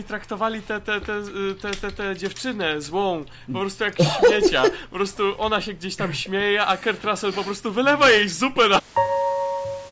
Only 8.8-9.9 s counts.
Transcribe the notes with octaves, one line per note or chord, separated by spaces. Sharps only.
C#5 A#5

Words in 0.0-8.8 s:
traktowali tę te, te, te, te, te dziewczynę złą, po prostu jak śmiecia. Po prostu ona się gdzieś tam śmieje, a Kurt Russell po prostu wylewa jej zupę na